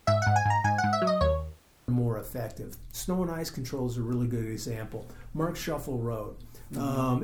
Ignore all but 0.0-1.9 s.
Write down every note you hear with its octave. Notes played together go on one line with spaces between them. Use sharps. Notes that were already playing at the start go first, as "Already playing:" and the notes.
G#2 E5
G#2 F#5
G#5
G#2 A#5
G#2 G#5
F#5
G#2
E5
F#3
D#5
D#2 C#5